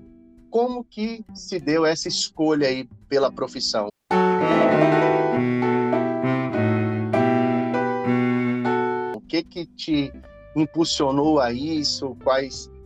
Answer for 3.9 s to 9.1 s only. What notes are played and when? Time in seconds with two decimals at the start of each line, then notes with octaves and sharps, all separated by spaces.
4.11 F#3 F#4 A4
4.41 E3 B3 D#4
4.51 A3 C4
4.57 D#4
4.61 C4 E4
4.71 D#3 D#4 F#4
4.81 E4 G4
4.92 F#4 A4
5.01 G4 B4
5.32 B2
5.62 F#4 A4
5.92 E4 G4
6.23 C3
6.53 A2 D#4 F#4
7.13 B2 E4 G4
7.74 G4 B4
8.05 B2
8.65 F#4 A4